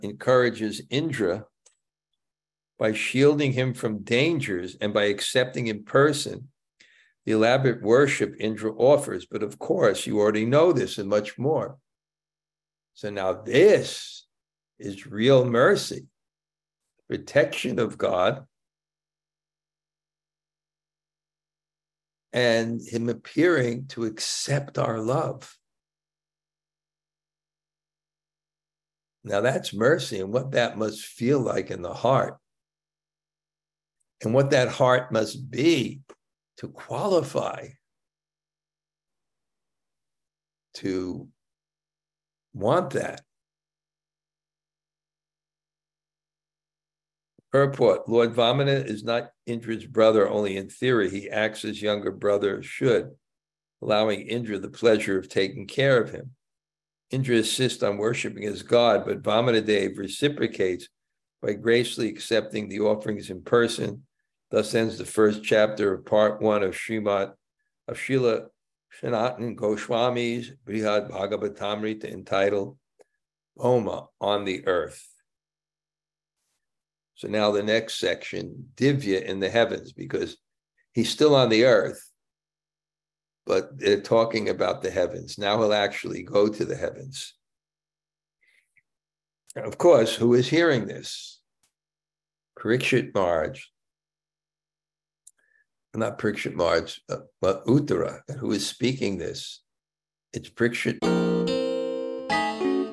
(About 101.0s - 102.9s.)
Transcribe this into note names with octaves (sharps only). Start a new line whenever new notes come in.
A#1 E4 G4 A#4
C4
A3 D#4 G#5 B6
C#4 F#4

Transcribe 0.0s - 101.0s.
encourages Indra by shielding him from dangers and by accepting in person the elaborate worship Indra offers. But of course, you already know this and much more. So now this is real mercy, protection of God. and him appearing to accept our love. Now that's mercy and what that must feel like in the heart. And what that heart must be to qualify to want that. Purport Lord Vamana is not Indra's brother only in theory. He acts as younger brother should, allowing Indra the pleasure of taking care of him. Indra insists on worshiping as God, but Vamanadev reciprocates by graciously accepting the offerings in person. Thus ends the first chapter of part one of Srimad of Srila Sanatan Goswami's Brihad Bhagavatamrita entitled Bhauma on the Earth. So now the next section, Divya in the heavens, because he's still on the earth, but they're talking about the heavens. Now he'll actually go to the heavens. And of course, who is hearing this? Parikshit Maharaj, not Parikshit Maharaj, uh, but Uttara, who is speaking this. It's Parikshit